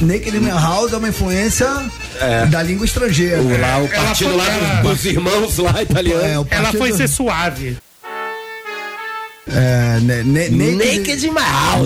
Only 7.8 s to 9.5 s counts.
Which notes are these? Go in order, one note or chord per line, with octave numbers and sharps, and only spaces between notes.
G#3 C#4 F#4 A4
G#3 D4 F#4 G#4
A4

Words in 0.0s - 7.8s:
Naked in my house é uma influência É. da língua estrangeira. O, lá, o partido lá ela- dos, dos irmãos lá italianos. É, o Ela partido- foi ser suave.